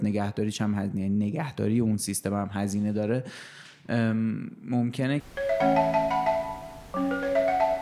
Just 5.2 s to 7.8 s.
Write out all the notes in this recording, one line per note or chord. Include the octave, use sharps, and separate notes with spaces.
C#5
E5
E3 A3 C#4 C#5 F#5
E5 A5
E5 A5
F#5 B5
E5 A5
F#3 C#4
B4
C#5
E5
F#5
E5 A5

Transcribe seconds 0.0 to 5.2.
نگهداریش هم هزینه یعنی نگهداری اون سیستم هم هزینه داره ممکنه